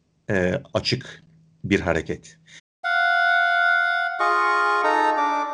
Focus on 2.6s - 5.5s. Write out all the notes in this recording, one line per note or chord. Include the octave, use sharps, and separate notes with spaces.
F5 F#5
F4 G#4 D#5 C#6
D#4 A4 A#5
D4 D6